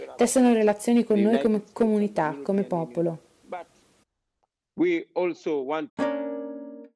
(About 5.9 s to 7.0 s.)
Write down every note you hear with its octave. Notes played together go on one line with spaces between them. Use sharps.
A#3 C#4 D4 A#4